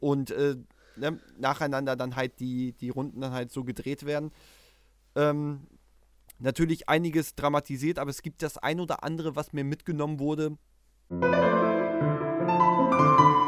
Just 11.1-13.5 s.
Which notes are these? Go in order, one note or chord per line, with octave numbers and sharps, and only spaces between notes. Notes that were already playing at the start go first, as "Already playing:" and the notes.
Already playing: F2
F3 B4
D5
A3 C5
E4
E4
D3
E4
F3
A5
E4 B5
C4
D6
D3 C6
D3 B5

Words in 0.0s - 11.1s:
und äh, ne, nacheinander dann halt die, die Runden dann halt so gedreht werden. Ähm, natürlich einiges dramatisiert, aber es gibt das ein oder andere, was mir mitgenommen wurde,